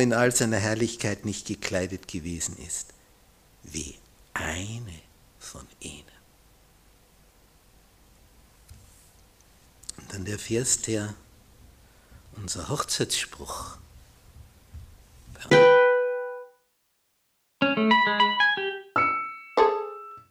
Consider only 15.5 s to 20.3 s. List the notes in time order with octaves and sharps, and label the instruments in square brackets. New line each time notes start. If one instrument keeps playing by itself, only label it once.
[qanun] B4 G5
[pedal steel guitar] C#4
A3
B5
G#3
B5
G#5
G4
[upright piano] E6 C#7
[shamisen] G#4 A4 C5